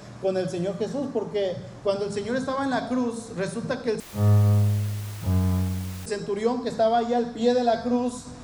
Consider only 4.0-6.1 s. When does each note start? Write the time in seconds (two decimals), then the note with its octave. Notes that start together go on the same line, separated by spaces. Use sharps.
4.14 G#2
5.23 F#2